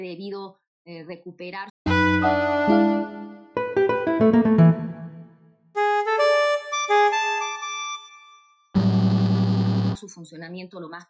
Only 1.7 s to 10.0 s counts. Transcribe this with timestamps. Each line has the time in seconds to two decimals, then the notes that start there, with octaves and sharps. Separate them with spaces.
1.86 F#2 D#4 B4
2.22 D4 E5 F#5 D#6
2.68 G#3 E4 F5
3.57 B4
3.77 G4
3.89 B4
4.07 E4
4.21 A3
4.33 A#3
4.45 A3
4.58 E3
5.76 G#4
6.06 A4
6.19 D5
6.72 D6
6.90 G#4
7.12 A5
7.41 D6
7.62 D6
8.75 A2 F#3 G3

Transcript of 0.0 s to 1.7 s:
debido eh, recuperar